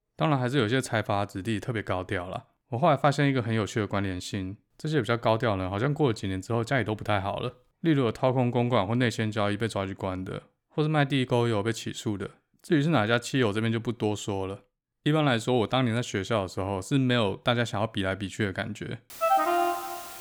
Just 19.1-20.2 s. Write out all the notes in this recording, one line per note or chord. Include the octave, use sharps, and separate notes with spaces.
E5
G5
D#4
F4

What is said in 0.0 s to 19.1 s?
当然，还是有些财阀子弟特别高调啦。我后来发现一个很有趣的关联性：这些比较高调的人，好像过了几年之后，家里都不太好了。例如有掏空公馆或内线交易被抓去关的，或是卖地沟油被起诉的。至于是哪家企业，我这边就不多说了。一般来说，我当年在学校的时候是没有大家想要比来比去的感觉。